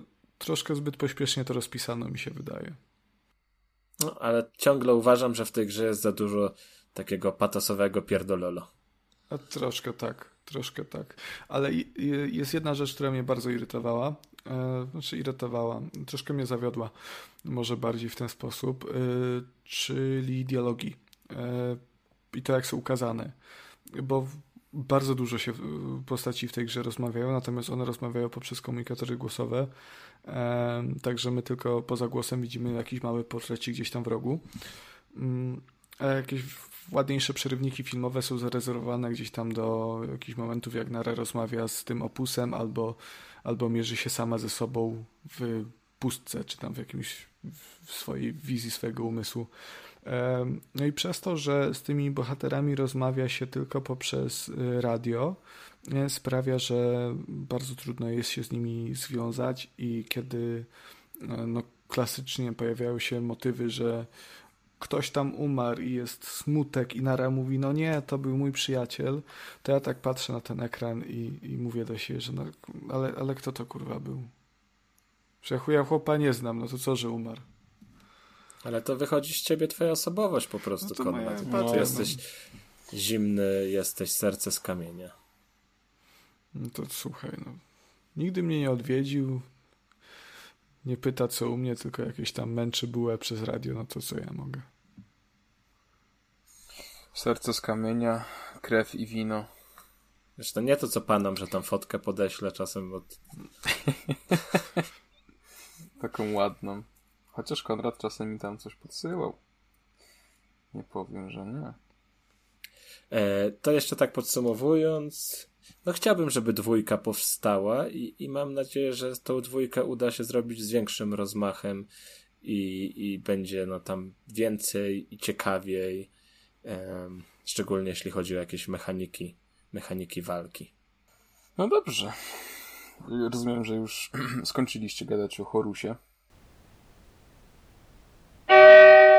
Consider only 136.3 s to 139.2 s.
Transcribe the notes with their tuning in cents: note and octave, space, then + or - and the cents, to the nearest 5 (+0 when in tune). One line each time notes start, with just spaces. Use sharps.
G4 -45 D#5 +0